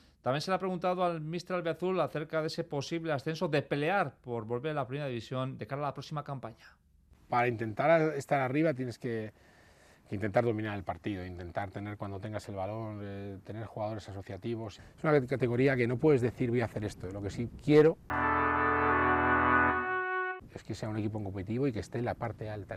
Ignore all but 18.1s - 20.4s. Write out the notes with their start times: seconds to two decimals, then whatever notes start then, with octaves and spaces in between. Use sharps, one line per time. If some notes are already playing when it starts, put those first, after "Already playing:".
Already playing: E2 B2 B3 D4
18.21 A4
18.55 A4
18.89 F#4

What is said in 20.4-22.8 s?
es que sea un equipo competitivo y que esté en la parte alta.